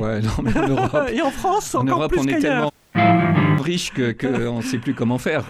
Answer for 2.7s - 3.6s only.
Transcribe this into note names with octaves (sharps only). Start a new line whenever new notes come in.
A2 F3 G#3 E4 F5
G2 E3 F3
G#2 D3 D#3 G3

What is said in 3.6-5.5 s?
riche que, que on ne sait plus comment faire.